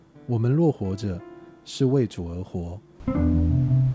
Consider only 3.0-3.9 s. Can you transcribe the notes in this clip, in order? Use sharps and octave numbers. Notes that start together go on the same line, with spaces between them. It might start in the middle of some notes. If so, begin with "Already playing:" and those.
C4
E2 B3 D4
E2
C3
C3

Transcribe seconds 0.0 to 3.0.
我们若活着，是为主而活；